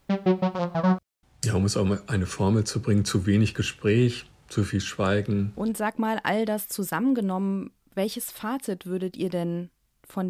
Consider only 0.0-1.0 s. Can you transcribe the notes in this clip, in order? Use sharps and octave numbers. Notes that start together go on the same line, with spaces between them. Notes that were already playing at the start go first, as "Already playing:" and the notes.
G3
F#3
F#3
F#3
F3
E3
F#3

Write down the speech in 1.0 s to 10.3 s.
Ja, um es auch mal eine Formel zu bringen, zu wenig Gespräch, zu viel Schweigen. Und sag mal, all das zusammengenommen, welches Fazit würdet ihr denn von